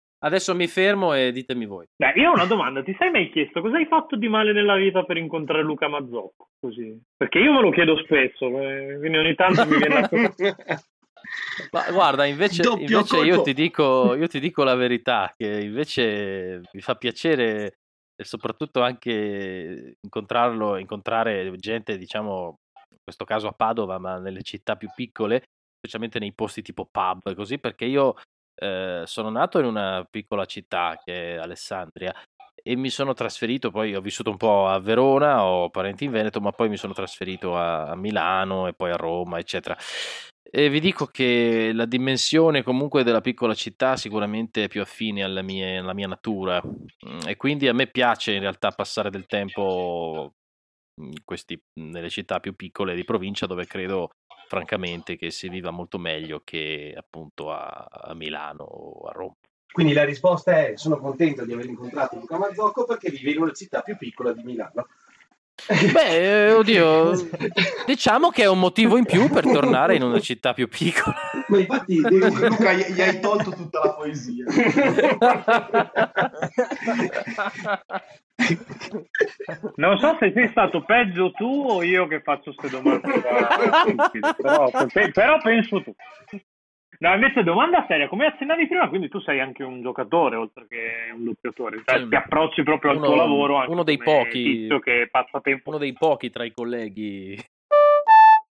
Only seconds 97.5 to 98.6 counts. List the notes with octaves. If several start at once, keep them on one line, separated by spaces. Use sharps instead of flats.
D5
A5